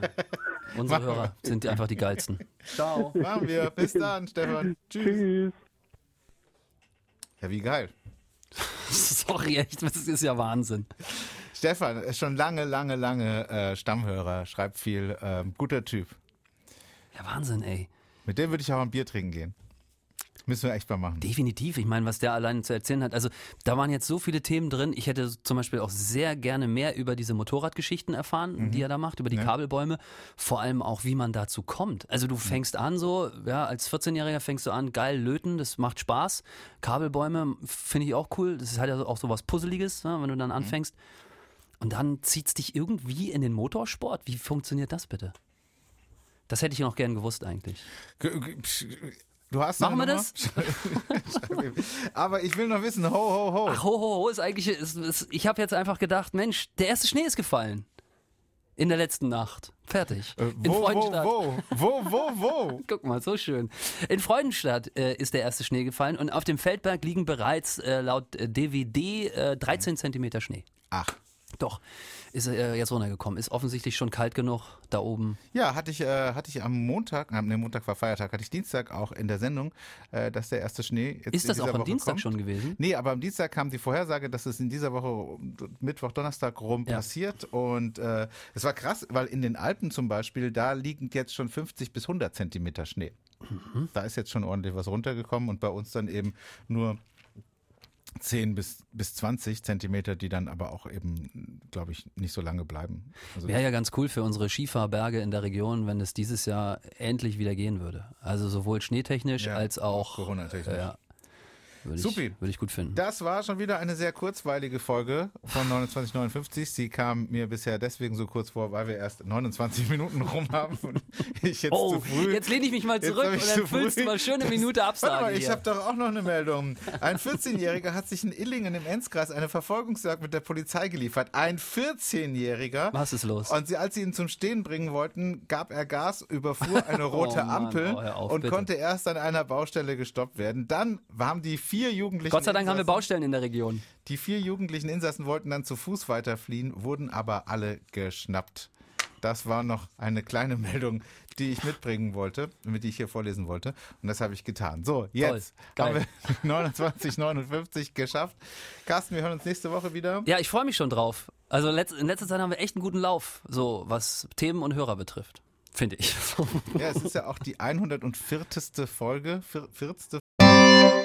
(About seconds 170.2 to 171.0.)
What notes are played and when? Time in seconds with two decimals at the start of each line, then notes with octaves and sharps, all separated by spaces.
170.40 G3 C4 D5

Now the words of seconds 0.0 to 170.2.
Unsere Hörer sind einfach die geilsten. Ciao. Machen wir. Bis dann, Stefan. Tschüss. Tschüss. Ja, wie geil. Sorry, echt, das ist ja Wahnsinn. Stefan ist schon lange, lange, lange äh, Stammhörer, schreibt viel. Ähm, guter Typ. Ja, Wahnsinn, ey. Mit dem würde ich auch ein Bier trinken gehen. Müssen wir echt mal machen. Definitiv. Ich meine, was der allein zu erzählen hat. Also, da waren jetzt so viele Themen drin. Ich hätte zum Beispiel auch sehr gerne mehr über diese Motorradgeschichten erfahren, die er da macht, über die Ja. Kabelbäume. Vor allem auch, wie man dazu kommt. Also, du fängst an so, ja, als 14-Jähriger fängst du an, geil löten, das macht Spaß. Kabelbäume finde ich auch cool. Das ist halt auch so was Puzzeliges, ne, wenn du dann anfängst. Und dann zieht's dich irgendwie in den Motorsport. Wie funktioniert das bitte? Das hätte ich noch gern gewusst eigentlich. Du hast Machen wir ihm. Aber ich will noch wissen, ho, ho, ho. Ach, ho, ho, ho, ist eigentlich, ist, ist, ich habe jetzt einfach gedacht, Mensch, der erste Schnee ist gefallen. In der letzten Nacht. Fertig. Äh, In wo, wo, Freudenstadt. wo, wo, wo, wo? Guck mal, so schön. In Freudenstadt äh, ist der erste Schnee gefallen und auf dem Feldberg liegen bereits äh, laut DVD äh, 13 Zentimeter Schnee. Ach, Doch, ist äh, jetzt runtergekommen. Ist offensichtlich schon kalt genug da oben. ja, hatte ich, äh, hatte ich am Montag, am nee, Montag war Feiertag, hatte ich Dienstag auch in der Sendung, äh, dass der erste Schnee jetzt Ist das auch am Woche Dienstag kommt. schon gewesen? Nee, aber am Dienstag kam die Vorhersage, dass es in dieser Woche Mittwoch, Donnerstag rum Ja. passiert. Und äh, es war krass, weil in den Alpen zum Beispiel, da liegen jetzt schon 50 bis 100 Zentimeter Schnee. Mhm. Da ist jetzt schon ordentlich was runtergekommen und bei uns dann eben nur 10 bis, bis 20 Zentimeter, die dann aber auch eben, glaube ich, nicht so lange bleiben. Also Wäre ja ganz cool für unsere Skifahrberge in der Region, wenn es dieses Jahr endlich wieder gehen würde. Also sowohl schneetechnisch Ja, als auch Corona-technisch. Ja, würde Supi. ich, würde ich gut finden. Das war schon wieder eine sehr kurzweilige Folge von 2959. Sie kam mir bisher deswegen so kurz vor, weil wir erst 29 Minuten rum haben und ich jetzt Oh, zu früh. jetzt lehne ich mich mal zurück und dann füllst du mal schöne Minute Warte Absage mal, ich habe doch auch noch eine Meldung. Ein 14-Jähriger hat sich in Illingen im Enzkreis eine Verfolgungsjagd mit der Polizei geliefert. Ein 14-Jähriger. Was ist los? Und sie, als sie ihn zum Stehen bringen wollten, gab er Gas, überfuhr eine rote Oh Mann, Ampel oh, auf, und bitte. konnte erst an einer Baustelle gestoppt werden. Dann haben die vier Jugendlichen Gott sei Dank haben wir Insassen- Baustellen in der Region. die vier jugendlichen Insassen wollten dann zu Fuß weiterfliehen, wurden aber alle geschnappt. Das war noch eine kleine Meldung, die ich mitbringen wollte, mit die ich hier vorlesen wollte. Und das habe ich getan. So, jetzt Toll. haben wir 29, 59 geschafft. Carsten, wir hören uns nächste Woche wieder. Ja, ich freue mich schon drauf. Also in letzter Zeit haben wir echt einen guten Lauf, so was Themen und Hörer betrifft. Finde ich. Ja, es ist ja auch die 104. Folge, vier- 40.